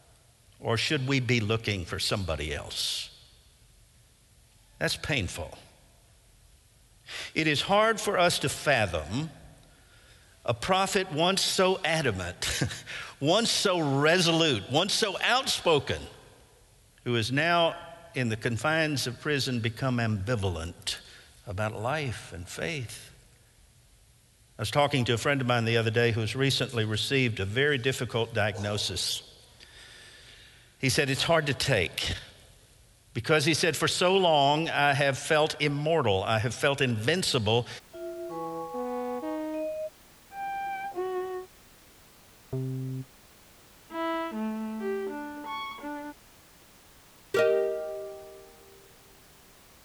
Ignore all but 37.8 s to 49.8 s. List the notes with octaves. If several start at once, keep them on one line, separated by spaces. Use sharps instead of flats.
F4 E5
E3 B4 G#5 C#6
B3
D#4
D#5
G5
F#4
C3
E4
A3
G4
D4
C#6
D4
G4 A#4 D#5